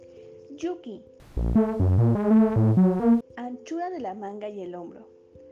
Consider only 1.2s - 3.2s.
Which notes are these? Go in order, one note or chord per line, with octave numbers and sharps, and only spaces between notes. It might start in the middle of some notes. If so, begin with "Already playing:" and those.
A#1
A3
F#2
A#2
G#3
A3
A2
F#3
A#3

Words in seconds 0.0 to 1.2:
Yuki,